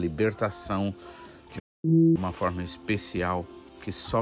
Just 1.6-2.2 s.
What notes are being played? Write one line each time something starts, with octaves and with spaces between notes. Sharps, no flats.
E3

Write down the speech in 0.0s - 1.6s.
libertação de